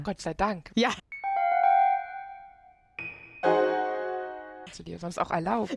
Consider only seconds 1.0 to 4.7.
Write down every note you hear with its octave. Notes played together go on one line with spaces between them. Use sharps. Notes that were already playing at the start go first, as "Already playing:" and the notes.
C#7
G5
F5
F#5
G5
F#5
D#7
D#4 F#4 G#4 C5 F#5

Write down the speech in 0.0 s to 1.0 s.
Gott sei Dank. Ja.